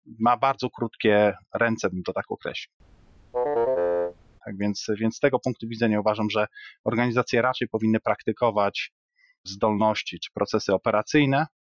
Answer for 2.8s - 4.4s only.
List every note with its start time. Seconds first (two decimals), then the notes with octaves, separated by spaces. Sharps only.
3.35 B2
3.45 D3
3.55 A#2
3.66 C3
3.76 F2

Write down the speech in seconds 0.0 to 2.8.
ma bardzo krótkie ręce, bym to tak określił.